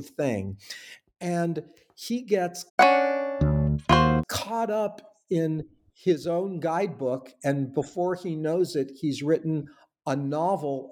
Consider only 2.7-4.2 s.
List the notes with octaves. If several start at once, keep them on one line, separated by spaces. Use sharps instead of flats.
C#4 D4 F#5
D2
D#2 F4 F#4 C5